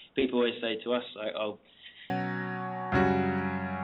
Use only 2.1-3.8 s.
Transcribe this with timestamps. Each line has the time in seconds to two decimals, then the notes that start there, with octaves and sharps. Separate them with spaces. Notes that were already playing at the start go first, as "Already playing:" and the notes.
Already playing: B2 F#3 C#4
2.92 F#2 C#3 G3 C#4 F#4